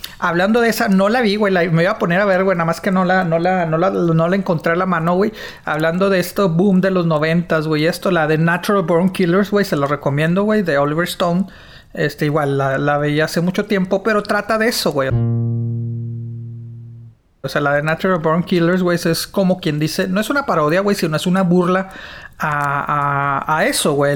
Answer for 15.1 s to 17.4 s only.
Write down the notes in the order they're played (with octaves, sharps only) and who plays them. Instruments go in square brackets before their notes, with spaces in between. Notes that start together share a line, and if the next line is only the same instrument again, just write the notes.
[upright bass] A#2 D#3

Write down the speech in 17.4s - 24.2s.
O sea, la de Natural Born Killers, güey, es como quien dice, no es una parodia, güey, sino es una burla a, eso, güey.